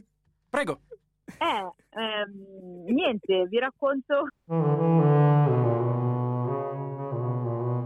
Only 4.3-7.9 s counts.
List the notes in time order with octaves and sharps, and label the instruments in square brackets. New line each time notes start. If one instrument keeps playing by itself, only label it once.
[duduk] E3
D3
E3
D3
B2
A#2
B2
C#3
C#3
A#2
B2
A#2
B2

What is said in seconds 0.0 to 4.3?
Prego. Eh, ehm, niente, vi racconto.